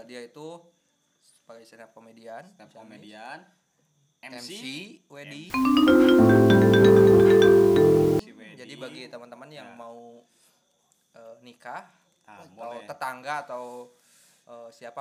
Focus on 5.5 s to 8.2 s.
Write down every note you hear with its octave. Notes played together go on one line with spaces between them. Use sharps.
C4
D4
D#4
C4 F4
F4
A2
G4
G3 G4
A4
G4
G3 A4
G4
A4
F4
G4
A4
F4 G4
D#3 A4